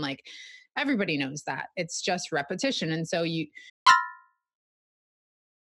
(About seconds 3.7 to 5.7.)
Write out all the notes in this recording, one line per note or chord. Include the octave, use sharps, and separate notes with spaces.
B5 C6 E6 F6 A6 A#6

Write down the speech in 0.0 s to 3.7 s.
Like everybody knows that. It's just repetition. And so you